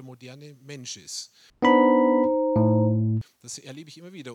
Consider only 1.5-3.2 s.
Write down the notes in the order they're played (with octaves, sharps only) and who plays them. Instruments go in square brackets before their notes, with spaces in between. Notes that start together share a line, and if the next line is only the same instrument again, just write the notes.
[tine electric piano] B3 D4 B5 [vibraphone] D#4 C5 A#5
[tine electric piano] A2